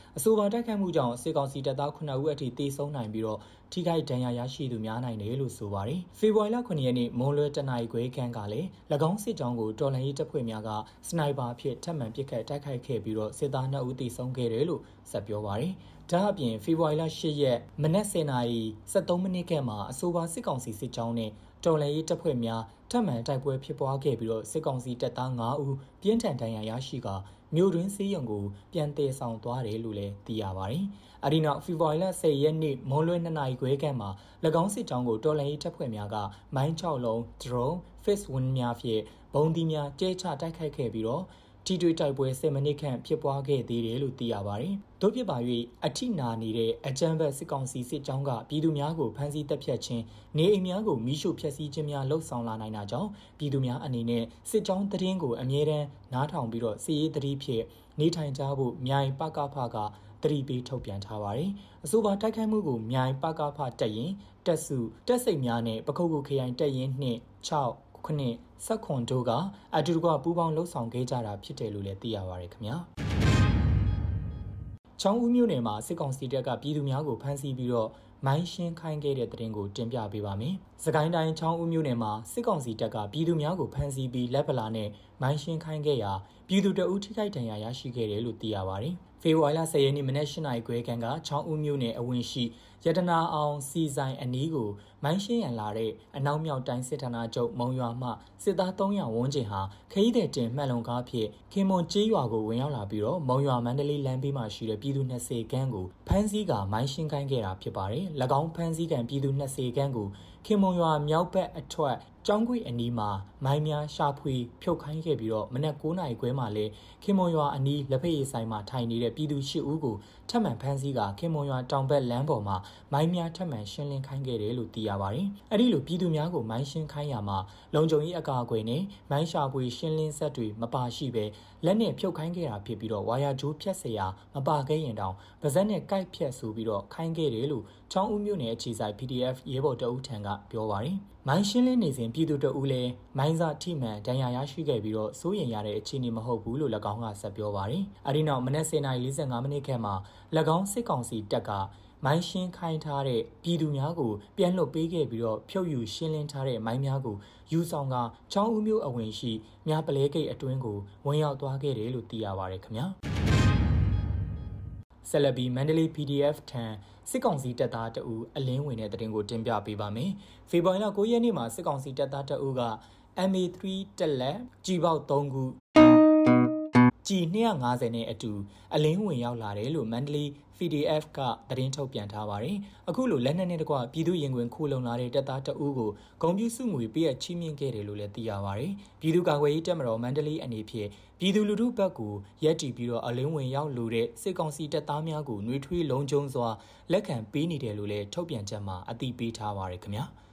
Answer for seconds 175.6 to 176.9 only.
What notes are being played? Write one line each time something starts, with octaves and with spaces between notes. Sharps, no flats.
B2 D#4
B2
B2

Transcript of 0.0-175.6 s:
အဆိုပါတိုက်ခိုက်မှုကြောင့်စစ်ကောင်စီတပ်သား9ဦးအထိသေဆုံးနိုင်ပြီးတော့ ထိခိုက်ဒဏ်ရာရရှိသူများနိုင်တယ်လို့ဆိုပါတယ်။ဖေဖော်ဝါရီလ9ရက်နေ့မွန်လွဲတနာရီခွဲခန့်ကလည်း၎ င်းစစ်ကြောင်းကိုတော်လန်ရေးတပ်ဖွဲ့များက စနိုက်ပါအဖြစ်ထပ်မံပစ်ခတ်တိုက်ခိုက်ခဲ့ပြီးတော့စစ်သား2ဦးသေဆုံးခဲ့တယ်လို့ဆက်ပြောပါတယ်။ ဒါအပြင်ဖေဖော်ဝါရီလ10ရက်မနက်10:00နာရီ 73မိနစ်ခန့်မှာအဆိုပါစစ်ကောင်စီစစ်ကြောင်းနဲ့ တော်လှန်ရေးတပ်ဖွဲ့များ ထပ်မံတိုက်ပွဲဖြစ်ပွားခဲ့ပြီးတော့စစ်ကောင်စီတပ်သား9ဦးပြင်းထန်ဒဏ်ရာရရှိကာ မြို့တွင်းစေးရုံကိုပြန်တည်ဆောင်သွားတယ်လို့လည်းသိရပါတယ်။ အဒီနောက်ဖေဖော်ဝါရီလ10ရက်နေ့မွန်လွဲ2နာရီခွဲခန့်မှာ၎ င်းစစ်ကြောင်းကိုတော်လှန်ရေးတပ်ဖွဲ့များက မိုင်း6လုံး drone face wind များဖြင့် ဘုံဒီများကျဲချတိုက်ခိုက်ခဲ့ပြီးတော့ ထိတွေ့တိုက်ပွဲ10မိနစ်ခန့်ဖြစ်ပွားခဲ့သေးတယ်လို့သိရပါတယ်။တို့ဖြစ်ပါ၍ အထိနာနေတဲ့အကြမ်းဖက်စစ်ကောင်စီစစ်ကြောင်းကပြည်သူများကိုဖမ်းဆီးတပ်ဖြတ်ခြင်းနေအိမ်များကိုမိရှုဖျက်ဆီးခြင်းများလှုပ်ဆောင်လာနိုင်တာကြောင့်ပြည်သူများအနေနဲ့စစ်ကြောင်းတရင်ကိုအမြဲတမ်းနားထောင်ပြီးတော့စီရေးတတိဖြစ်နေထိုင်ကြဖို့မြိုင်ပကဖကတတိပေးထုတ်ပြန်ထားပါတယ်။အဆိုပါတိုက်ခိုက်မှုကိုမြိုင်ပကဖတက်ရင် တက်စုတက်စိတ်များနဲ့ပခုတ်ကူခရိုင်တက်ရင်နှင့်6ခုနှစ် ဆက်ခွန်တို့က အတူတကွပူးပေါင်းလှုပ်ဆောင်ခဲ့ကြတာဖြစ်တယ်လို့လည်းသိရပါတယ်ခင်ဗျာချောင်းဦးမြို့နယ်မှာစစ်ကောင်စီတပ်ကပြည်သူများကိုဖမ်းဆီးပြီးတော့မိုင်းရှင်းခိုင်းခဲ့တဲ့တဲ့တင်ကိုတင်ပြပေးပါမယ်။ စကိုင်းတိုင်းချောင်းဦးမြို့နယ်မှာစစ်ကောင်စီတပ်ကပြည်သူများကိုဖမ်းဆီးပြီးလက်ပလာနဲ့မိုင်းရှင်းခိုင်းခဲ့ရာ ပြည်သူတအုပ်ထိခိုက်ဒဏ်ရာရရှိခဲ့တယ်လို့သိရပါတယ်။ဖေဖော်ဝါရီလ10ရက်နေ့မနက်၈နာရီခွဲခန့်ကချောင်းဦးမြို့နယ်အဝင်ရှိ ရတနာအောင်စီဆိုင်အနီးကိုမိုင်းရှင်းရန်လာတဲ့အနောက်မြောက်တိုင်းစစ်ဌာနချုပ်မုံရွာမှ စစ်သား300ဝန်းကျင်ဟာခရီးသည်တင်မှတ်လုံကားဖြင့်ခင်မွန်ကျေးရွာကိုဝင်ရောက်လာပြီးတော့မုံရွာမန္တလေးလမ်းဘေးမှာရှိတဲ့ပြည်သူ20ခန်းကိုဖမ်းဆီးကမိုင်းရှင်းခိုင်းခဲ့တာဖြစ်ပါတယ်။၎ င်းဖမ်းဆီးကံပြည်သူ20ခန်းကို ခင်မွန်ရွာမြောက်ဘက်အထွက် ကျောင်းခွေအနီးမှာ မိုင်းများရှာဖွေဖြုတ်ခိုင်းခဲ့ပြီးတော့မနက်9နာရီခွဲမှာလဲ ခင်မွန်ရွာအနီးလက်ဖက်ရည်ဆိုင်မှာထိုင်နေတဲ့ပြည်သူ၈ဦးကိုထပ်မံဖမ်းဆီးကခင်မွန်ရွာတောင်ဘက်လမ်းပေါ်မှာမိုင်းများထပ်မံရှင်းလင်းခိုင်းခဲ့တယ်လို့သိရပါတယ်။အဲဒီလိုပြည်သူများကိုမိုင်းရှင်းခိုင်းရမှာလုံခြုံရေးအကာအကွယ်နဲ့မိုင်းရှာဖွေရှင်းလင်းဆက်တွေမပါရှိပဲလက်နဲ့ဖြုတ်ခိုင်းခဲ့တာဖြစ်ပြီးတော့ဝါယာကြိုးဖြတ်เสีย မပါခဲ့ရင်တောင်ပါဇက်နဲ့ကိုက်ဖြတ်ဆိုပြီးတော့ခိုင်းခဲ့တယ်လို့ချောင်းဦးမြို့နယ်အခြေဆိုင် PDF ရဲဘော်တအုပ်ထံကပြောပါတယ်။ မိုင်းရှင်းလင်းနေစဉ်ပြည်သူတအုပ်လည်းမိုင်းစာထိမှန်ဒဏ်ရာရရှိခဲ့ပြီးတော့စိုးရင်ရတဲ့အခြေအနေမဟုတ်ဘူးလို့၎င်းကဆက်ပြောပါတယ်။အဲဒီနောက်မနက်10:45မိနစ်ခန့်မှာ၎ င်းစစ်ကောင်စီတပ်ကမိုင်းရှင်းခိုင်းထားတဲ့ပြည်သူများကိုပြန်လွတ်ပေးခဲ့ပြီးတော့ဖြုတ်ယူရှင်းလင်းထားတဲ့မိုင်းများကိုယူဆောင်ကချောင်းဦးမျိုးအဝင်ရှိမြပလဲဂိတ်အတွင်းကိုဝင်ရောက်သွားခဲ့တယ်လို့သိရပါတယ်ခင်ဗျာ ဆယ်လဘီမန္တလေး PDF ထံ စစ်ကောင်စီတပ်သားတအူအလင်းဝင်တဲ့တရင်ကိုတင်ပြပေးပါမယ်။ ဖေဖော်ဝါရီလ9ရက်နေ့မှာစစ်ကောင်စီတပ်သားတအူက MA3 တက်လက်ကြီးပေါက်3ခု